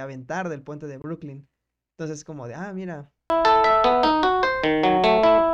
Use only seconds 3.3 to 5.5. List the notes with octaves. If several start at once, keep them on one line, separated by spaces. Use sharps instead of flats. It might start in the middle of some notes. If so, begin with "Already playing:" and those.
Already playing: E4
A4
E5
B3
D#4
F#4
C5
D#3
F#3
A3
E4